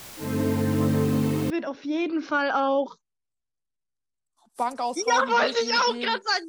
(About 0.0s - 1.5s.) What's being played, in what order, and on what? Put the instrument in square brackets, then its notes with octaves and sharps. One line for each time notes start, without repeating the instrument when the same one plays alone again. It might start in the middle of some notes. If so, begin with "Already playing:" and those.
[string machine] G2 D3 A3 C4 D#4 A4 C5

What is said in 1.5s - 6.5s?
würde auf jeden Fall auch. Bank aus. Ja, wollte ich auch gerade sagen.